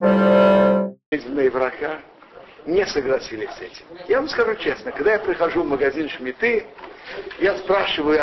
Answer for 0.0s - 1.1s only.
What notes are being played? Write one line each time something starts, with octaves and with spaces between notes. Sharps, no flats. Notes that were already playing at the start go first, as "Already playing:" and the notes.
A2 C3 F3 G3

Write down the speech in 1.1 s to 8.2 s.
из Мейврака не согласились с этим. Я вам скажу честно, когда я прихожу в магазин Шмиты, я спрашиваю,